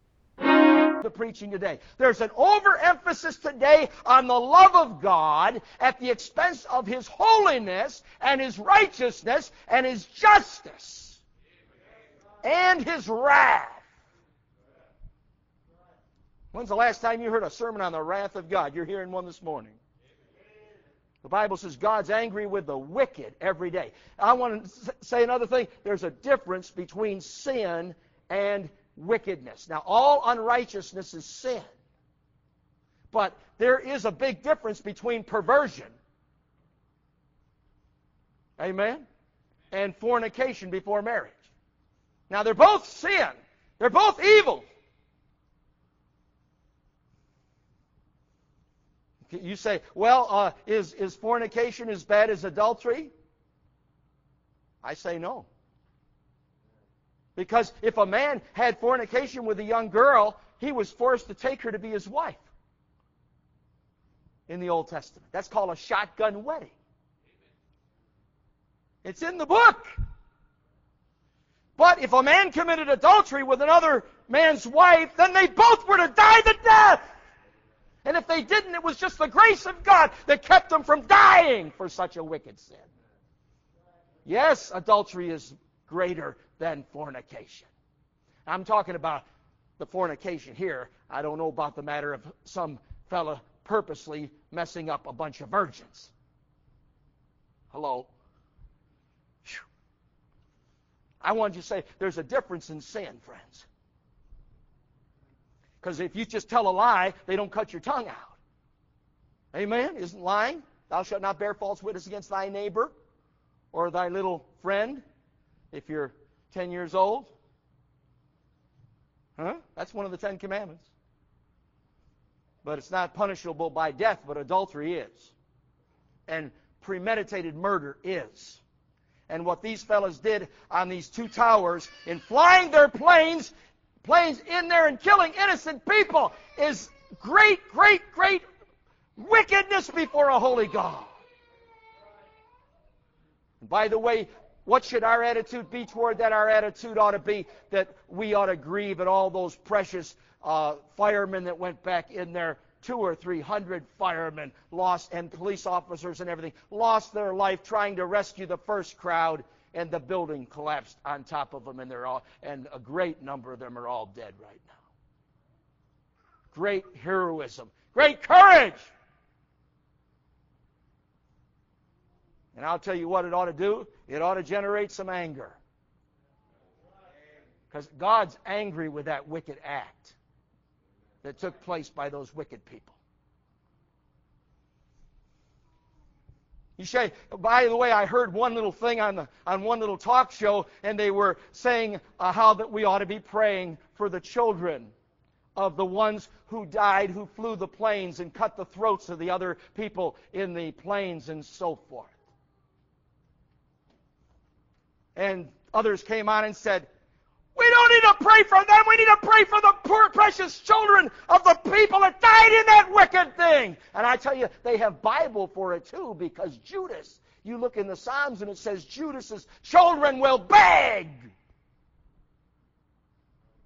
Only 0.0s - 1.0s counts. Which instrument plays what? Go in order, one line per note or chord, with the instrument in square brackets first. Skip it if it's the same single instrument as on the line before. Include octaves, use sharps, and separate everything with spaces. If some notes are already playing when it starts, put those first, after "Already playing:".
[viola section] C#4 D#4 F4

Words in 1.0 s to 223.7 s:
the preaching today. There's an overemphasis today on the love of God at the expense of His holiness and His righteousness and His justice and His wrath. When's the last time you heard a sermon on the wrath of God? You're hearing one this morning. The Bible says God's angry with the wicked every day. I want to say another thing. There's a difference between sin and wickedness. Now, all unrighteousness is sin. But there is a big difference between perversion Amen? And fornication before marriage. Now they're both sin. They're both evil. You say, well, uh, is, is fornication as bad as adultery? I say no. Because if a man had fornication with a young girl, he was forced to take her to be his wife in the Old Testament. That's called a shotgun wedding. It's in the book. But if a man committed adultery with another man's wife, then they both were to die the death. And if they didn't, it was just the grace of God that kept them from dying for such a wicked sin. Yes, adultery is greater than fornication. I'm talking about the fornication here. I don't know about the matter of some fella purposely messing up a bunch of virgins. Hello? I want you to say there's a difference in sin, friends. Because if you just tell a lie, they don't cut your tongue out. Amen? Isn't lying? Thou shalt not bear false witness against thy neighbor or thy little friend if you're 10 years old. Huh? That's one of the Ten Commandments. But it's not punishable by death, but adultery is. And premeditated murder is. And what these fellows did on these two towers in flying their planes planes in there and killing innocent people is great, great, great wickedness before a holy God. And by the way, what should our attitude be toward that? Our attitude ought to be that we ought to grieve at all those precious uh, firemen that went back in there. Two or three hundred firemen lost, and police officers and everything lost their life trying to rescue the first crowd and the building collapsed on top of them, and they're all, and a great number of them are all dead right now. Great heroism, great courage. And I'll tell you what it ought to do. It ought to generate some anger. Because God's angry with that wicked act that took place by those wicked people. You say, by the way, I heard one little thing on, the, on one little talk show, and they were saying uh, how that we ought to be praying for the children of the ones who died, who flew the planes and cut the throats of the other people in the planes and so forth. And others came on and said, don't need to pray for them. We need to pray for the poor, precious children of the people that died in that wicked thing. And I tell you, they have Bible for it too, because Judas, you look in the Psalms and it says Judas's children will beg.